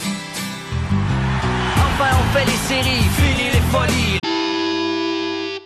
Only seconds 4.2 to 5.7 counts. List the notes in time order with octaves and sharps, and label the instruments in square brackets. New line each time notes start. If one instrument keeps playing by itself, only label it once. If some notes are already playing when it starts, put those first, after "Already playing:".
[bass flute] E4 [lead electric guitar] G4 A5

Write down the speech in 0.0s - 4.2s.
Enfin on fait les séries, fini les folies.